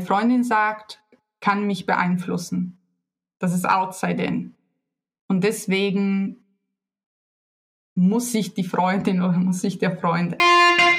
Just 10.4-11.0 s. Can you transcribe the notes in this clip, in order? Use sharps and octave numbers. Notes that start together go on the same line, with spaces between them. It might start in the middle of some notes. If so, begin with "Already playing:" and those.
Already playing: F4
F4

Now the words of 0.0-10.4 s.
Freundin sagt, kann mich beeinflussen. Das ist outside in. Und deswegen muss sich die Freundin oder muss sich der Freund